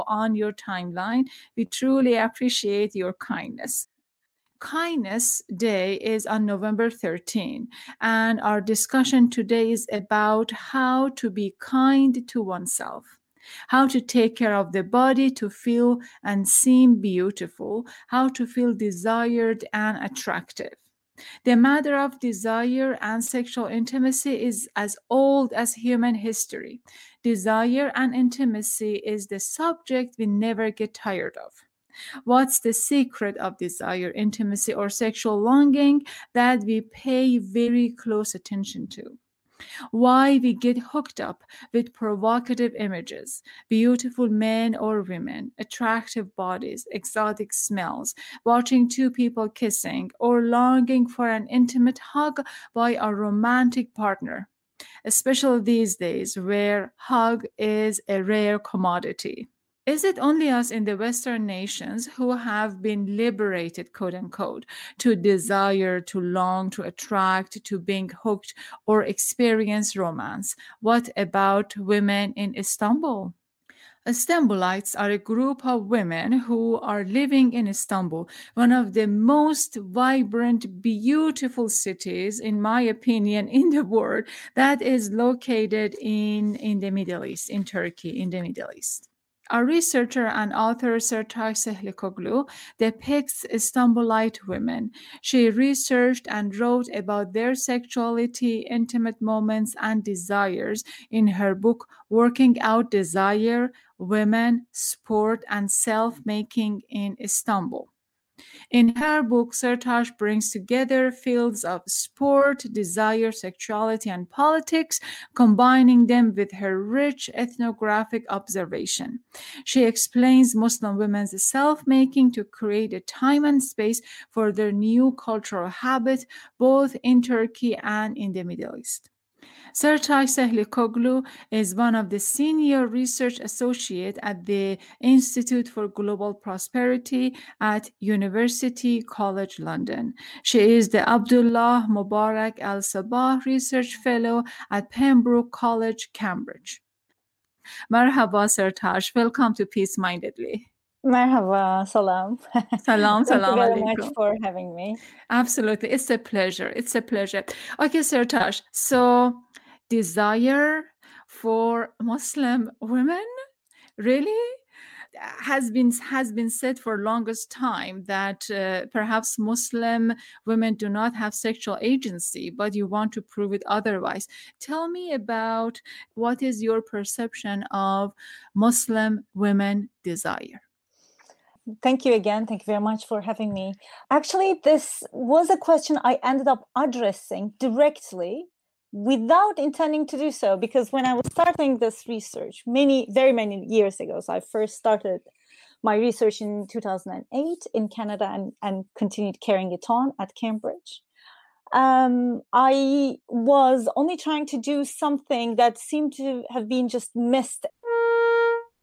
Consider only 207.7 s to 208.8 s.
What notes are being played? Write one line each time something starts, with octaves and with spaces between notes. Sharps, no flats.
A#4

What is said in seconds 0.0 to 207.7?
on your timeline. We truly appreciate your kindness. Kindness Day is on November 13, and our discussion today is about how to be kind to oneself, how to take care of the body to feel and seem beautiful, how to feel desired and attractive. The matter of desire and sexual intimacy is as old as human history. Desire and intimacy is the subject we never get tired of. What's the secret of desire, intimacy, or sexual longing that we pay very close attention to? Why we get hooked up with provocative images, beautiful men or women, attractive bodies, exotic smells, watching two people kissing, or longing for an intimate hug by a romantic partner, especially these days where hug is a rare commodity. Is it only us in the Western nations who have been liberated, quote unquote, to desire, to long, to attract, to being hooked or experience romance? What about women in Istanbul? Istanbulites are a group of women who are living in Istanbul, one of the most vibrant, beautiful cities, in my opinion, in the world, that is located in, in the Middle East, in Turkey, in the Middle East. Our researcher and author Sertaç Sehlikoglu depicts Istanbulite women. She researched and wrote about their sexuality, intimate moments, and desires in her book Working Out Desire, Women, Sport, and Self Making in Istanbul. In her book, Sertaç brings together fields of sport, desire, sexuality, and politics, combining them with her rich ethnographic observation. She explains Muslim women's self making to create a time and space for their new cultural habit, both in Turkey and in the Middle East. Sertaç Sehlikoglu is one of the senior research associate at the Institute for Global Prosperity at University College London. She is the Abdullah Mubarak Al Sabah Research Fellow at Pembroke College, Cambridge. Marhaba Sertaç, welcome to Peace Mindedly. Merhaba, salam. Salam, Thank salam you very much for having me. Absolutely. It's a pleasure. It's a pleasure. Okay, Sertaç. So, desire for Muslim women? Really? has been has been said for longest time that uh, perhaps Muslim women do not have sexual agency, but you want to prove it otherwise. Tell me about what is your perception of Muslim women desire. Thank you again. Thank you very much for having me. Actually, this was a question I ended up addressing directly without intending to do so because when I was starting this research many, very many years ago, so I first started my research in 2008 in Canada and, and continued carrying it on at Cambridge. Um, I was only trying to do something that seemed to have been just missed